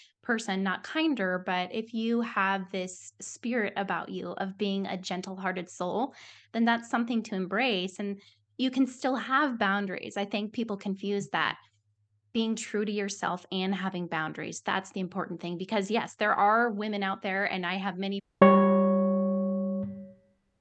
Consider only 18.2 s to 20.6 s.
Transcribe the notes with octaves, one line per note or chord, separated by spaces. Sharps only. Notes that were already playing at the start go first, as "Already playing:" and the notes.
G3 C#5